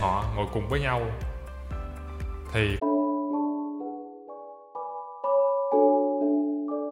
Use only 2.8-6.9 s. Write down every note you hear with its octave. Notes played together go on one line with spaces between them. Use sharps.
D4 A4 C#5 E5 B5
D4 G#4 D5 A5 C#6
E4 G#4 B4 F#5
B4 D5 G#5 C#6
B4 D5 G#5 B5 D6
C#5 G#5 B5 D6
D4 F#4 A4 C#5 G#5
D4 A4 E5
A4 D5 G#5 D6